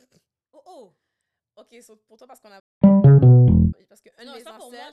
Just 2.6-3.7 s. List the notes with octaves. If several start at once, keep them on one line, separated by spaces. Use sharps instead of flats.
G3
C#3
B2
E1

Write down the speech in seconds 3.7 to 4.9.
Parce que un non, de mes pas pour moi, ancêtres...